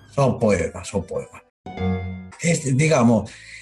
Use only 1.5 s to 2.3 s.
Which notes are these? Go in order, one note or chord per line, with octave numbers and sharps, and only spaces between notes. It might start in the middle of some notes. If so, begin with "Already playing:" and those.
F#5
F#2 F5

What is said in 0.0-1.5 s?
Son poemas, son poemas.